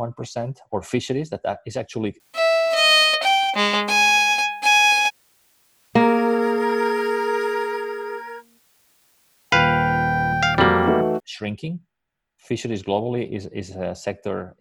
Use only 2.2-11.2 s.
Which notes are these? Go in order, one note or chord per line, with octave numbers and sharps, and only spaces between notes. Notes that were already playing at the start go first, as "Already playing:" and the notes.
E5
D#5
G5
G#3
G#5
G#5
A#3 G#4 A#4 G#6
D#1 A#2 B4 F5 G5 F7
F5
F2 F#3 G3 A#3 C4 F#7
E3 A3 D#4 F#4